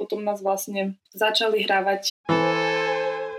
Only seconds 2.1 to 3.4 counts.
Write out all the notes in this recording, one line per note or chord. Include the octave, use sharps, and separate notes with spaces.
E3 A4 C5 G#5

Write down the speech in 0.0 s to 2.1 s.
Potom nás vlastne začali hrávať